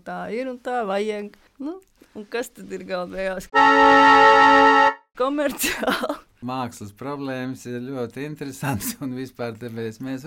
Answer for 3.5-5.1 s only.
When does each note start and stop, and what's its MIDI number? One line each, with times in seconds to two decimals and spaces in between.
3.55 4.88 61
3.55 4.88 69
3.55 4.88 82